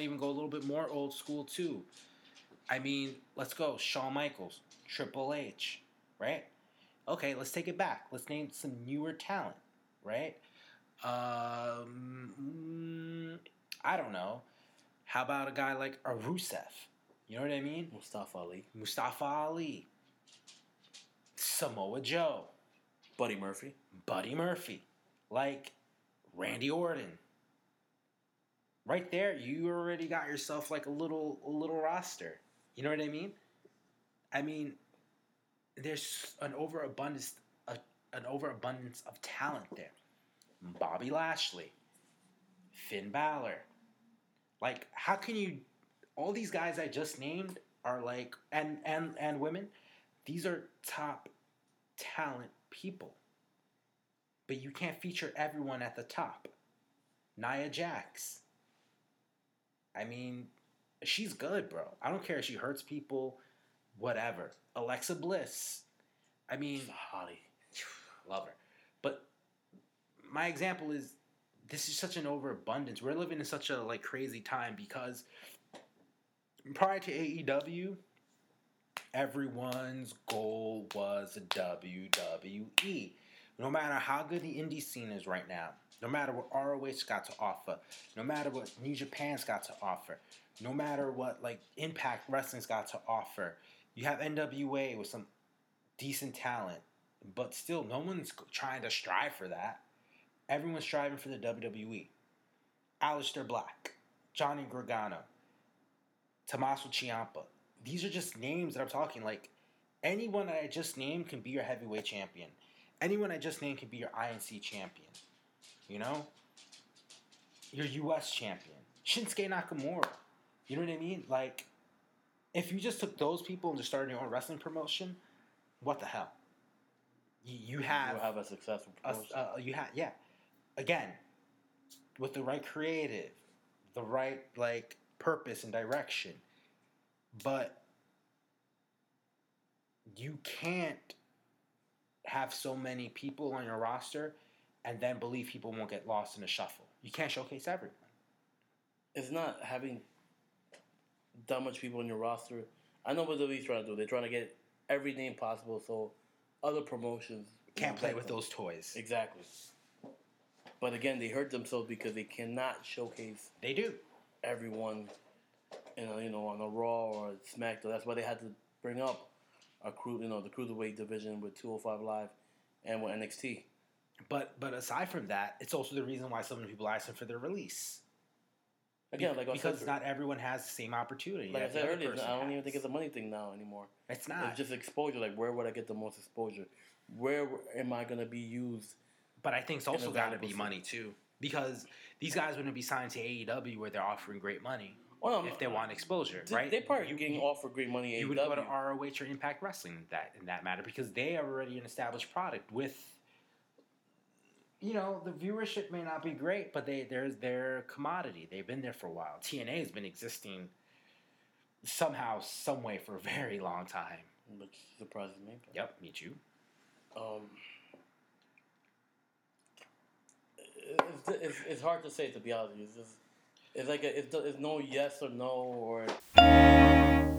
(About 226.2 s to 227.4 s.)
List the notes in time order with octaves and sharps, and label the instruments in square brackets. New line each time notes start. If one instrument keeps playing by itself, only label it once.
[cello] D#2 C#4 [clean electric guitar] F5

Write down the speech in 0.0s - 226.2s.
even go a little bit more old school too, I mean, let's go Shawn Michaels, Triple H, right? Okay, let's take it back. Let's name some newer talent, right? Um, mm, I don't know. How about a guy like a Rusev? You know what I mean? Mustafa Ali, Mustafa Ali, Samoa Joe, Buddy Murphy. Buddy Murphy, like Randy Orton. Right there, you already got yourself like a little a little roster. You know what I mean? I mean, there's an overabundance a, an overabundance of talent there. Bobby Lashley, Finn Balor. Like, how can you? All these guys I just named are like, and and and women. These are top talent people. But you can't feature everyone at the top. Nia Jax. I mean, she's good, bro. I don't care if she hurts people, whatever. Alexa Bliss. I mean, She's hottie. love her. But my example is this is such an overabundance. We're living in such a like crazy time because prior to AEW, everyone's goal was WWE. No matter how good the indie scene is right now, no matter what ROH's got to offer, no matter what New Japan's got to offer, no matter what like Impact Wrestling's got to offer, you have NWA with some decent talent, but still, no one's trying to strive for that. Everyone's striving for the WWE. Aleister Black, Johnny Gargano, Tommaso Ciampa. These are just names that I'm talking. Like anyone that I just named can be your heavyweight champion. Anyone I just named can be your INC champion. You know, your U.S. champion, Shinsuke Nakamura. You know what I mean? Like, if you just took those people and just started your own wrestling promotion, what the hell? You, you have You'll have a successful a- uh, you have yeah again with the right creative the right like purpose and direction but you can't have so many people on your roster and then believe people won't get lost in the shuffle you can't showcase everyone it's not having that much people in your roster. I know what the WWE's trying to do. They're trying to get every name possible so other promotions can't play with them. those toys Exactly. But again, they hurt themselves because they cannot showcase they do everyone, in a, you know, on a Raw or a SmackDown. That's why they had to bring up a crew, you know, the cruiserweight division with 205 Live and with NXT. but but aside from that it's also the reason why so many people are asking for their release Again, like because not everyone has the same opportunity like I said earlier, I don't even think it's a money thing now anymore. it's not It's just exposure. Like, where would I get the most exposure? Where am I gonna be used? But I think it's also got to be scene. money too, because these guys wouldn't be signed to AEW where they're offering great money no, if they want exposure, They, right? they probably you, getting you, offered great money. You AEW. would go to ROH or Impact Wrestling in that in that matter because they are already an established product with. You know the viewership may not be great, but they there's their commodity. They've been there for a while. TNA has been existing somehow, some way for a very long time. which surprises me. but- Yep, me too. Um, it's, it's, it's hard to say to be honest. It's just it's like a, it's, it's no yes or no or